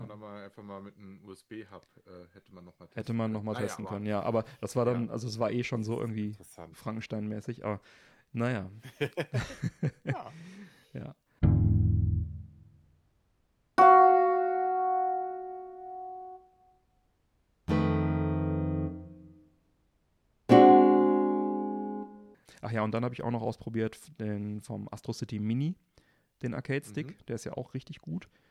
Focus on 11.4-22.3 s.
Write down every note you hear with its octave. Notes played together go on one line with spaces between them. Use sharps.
G#1 E2 G#2 D3
F#4 F5
F2 D#3 A3 B4
G#3 C4 D4 F#4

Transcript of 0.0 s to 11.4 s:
Man aber einfach mal mit einem USB-Hub äh, hätte man nochmal Hätte man nochmal naja, testen können, ja. Aber das war dann, ja. also es war eh schon so irgendwie Frankenstein-mäßig, aber naja. ja. ja.